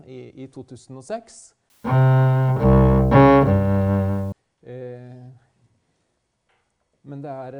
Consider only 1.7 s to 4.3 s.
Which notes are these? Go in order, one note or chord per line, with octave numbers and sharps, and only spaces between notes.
C3
C2
C#3
G2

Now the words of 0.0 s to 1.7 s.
i, i, 2006.